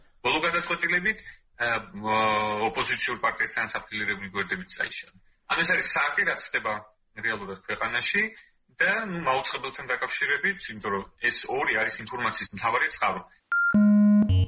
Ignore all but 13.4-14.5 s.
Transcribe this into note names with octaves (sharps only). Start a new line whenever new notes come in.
F6
G#3
F#2